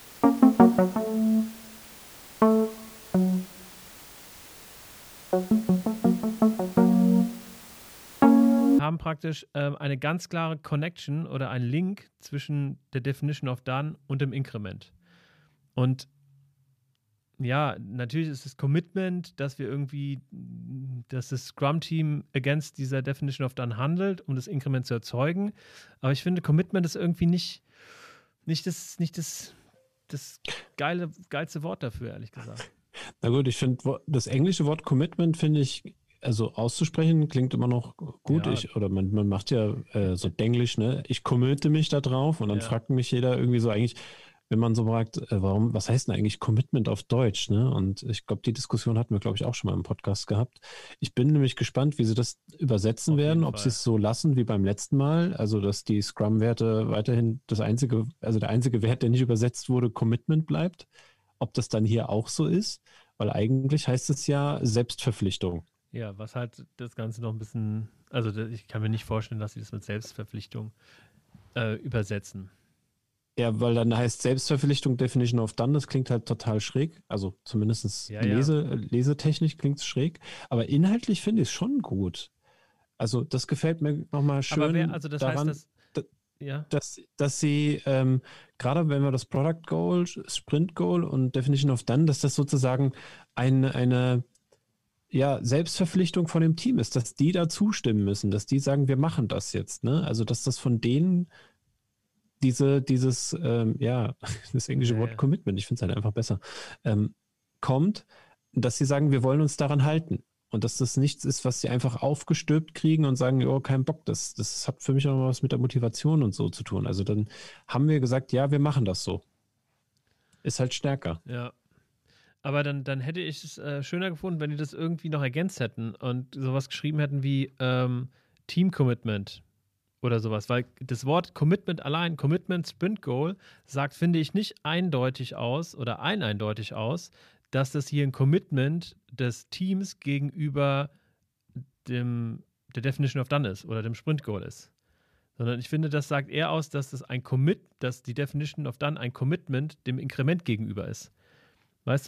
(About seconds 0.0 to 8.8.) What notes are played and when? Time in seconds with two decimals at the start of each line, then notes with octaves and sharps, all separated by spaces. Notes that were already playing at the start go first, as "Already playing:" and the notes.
0.23 A#3 C#4
0.42 A3 C4
0.60 F#3 A#3
0.78 F#3
0.96 A3
2.42 A3
3.14 F#3
5.33 F#3
5.51 A3
5.69 F#3
5.86 A3
6.04 F#3 A#3
6.23 A3
6.42 A3
6.59 F#3
6.77 F#3 A#3
8.22 A#3 C#4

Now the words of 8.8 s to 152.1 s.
haben praktisch äh, eine ganz klare Connection oder einen Link zwischen der Definition of Done und dem Inkrement. Und ja, natürlich ist das Commitment, dass wir irgendwie, dass das Scrum-Team against dieser Definition of Done handelt, um das Inkrement zu erzeugen. Aber ich finde, Commitment ist irgendwie nicht, nicht das, nicht das, das geile, geilste Wort dafür, ehrlich gesagt. Na gut, ich finde, das englische Wort Commitment finde ich, also auszusprechen, klingt immer noch gut. Ja. Ich, oder man, man macht ja äh, so Denglisch, ne? Ich committe mich da drauf und dann ja. fragt mich jeder irgendwie so eigentlich, wenn man so fragt, äh, warum, was heißt denn eigentlich Commitment auf Deutsch? Ne? Und ich glaube, die Diskussion hatten wir, glaube ich, auch schon mal im Podcast gehabt. Ich bin nämlich gespannt, wie sie das übersetzen auf werden, ob sie es so lassen wie beim letzten Mal, also dass die Scrum-Werte weiterhin das einzige, also der einzige Wert, der nicht übersetzt wurde, Commitment bleibt. Ob das dann hier auch so ist, weil eigentlich heißt es ja Selbstverpflichtung. Ja, was halt das Ganze noch ein bisschen, also ich kann mir nicht vorstellen, dass sie das mit Selbstverpflichtung äh, übersetzen. Ja, weil dann heißt Selbstverpflichtung Definition of Done, das klingt halt total schräg. Also zumindest ja, Lese, ja. lesetechnisch klingt es schräg. Aber inhaltlich finde ich es schon gut. Also das gefällt mir nochmal schön Aber wer, also das daran, heißt, dass, ja. dass, dass sie, ähm, gerade wenn wir das Product Goal, Sprint Goal und Definition of Done, dass das sozusagen eine, eine ja, Selbstverpflichtung von dem Team ist, dass die da zustimmen müssen, dass die sagen, wir machen das jetzt. Ne? Also dass das von denen diese, dieses, ähm, ja, das englische ja, Wort ja. Commitment, ich finde es halt einfach besser, ähm, kommt, dass sie sagen, wir wollen uns daran halten. Und dass das nichts ist, was sie einfach aufgestülpt kriegen und sagen, oh, kein Bock, das, das hat für mich auch was mit der Motivation und so zu tun. Also dann haben wir gesagt, ja, wir machen das so. Ist halt stärker. Ja. Aber dann, dann hätte ich es äh, schöner gefunden, wenn die das irgendwie noch ergänzt hätten und sowas geschrieben hätten wie ähm, Team Commitment oder sowas, weil das Wort Commitment allein, Commitment Sprint Goal, sagt, finde ich, nicht eindeutig aus oder eineindeutig aus, dass das hier ein Commitment des Teams gegenüber dem, der Definition of Done ist oder dem Sprint Goal ist. Sondern ich finde, das sagt eher aus, dass das ein Commit, dass die Definition of Done ein Commitment dem Inkrement gegenüber ist. Weißt